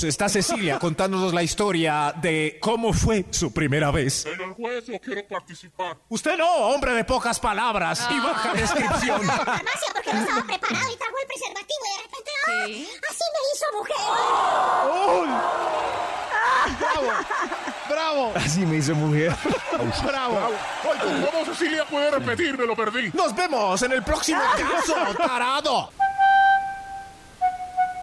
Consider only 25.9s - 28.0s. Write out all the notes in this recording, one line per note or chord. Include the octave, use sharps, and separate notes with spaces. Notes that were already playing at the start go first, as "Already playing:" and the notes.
G5
G5
F#5
F#5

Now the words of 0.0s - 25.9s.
Está Cecilia contándonos la historia de cómo fue su primera vez. Señor juez, yo quiero participar. Usted no, hombre de pocas palabras y baja descripción. a la farmacia porque no estaba preparado y trajo el preservativo y de repente, ¡ah! Sí. Así me hizo mujer. ¡Bravo! Así me hizo mujer. ¡Bravo! Oye, ¿cómo Cecilia puede repetir? Me lo perdí. ¡Nos vemos en el próximo caso, tarado!